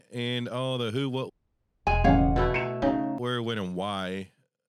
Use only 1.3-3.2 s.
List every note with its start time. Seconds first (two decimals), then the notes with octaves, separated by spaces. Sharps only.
1.87 E1 G#3 G#5
2.04 A1 C#3 C#5 F5 F#5 G#5
2.36 B2 A3 E4
2.54 C#7 E7
2.82 C#3 C4 D#4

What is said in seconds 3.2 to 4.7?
where, when, and why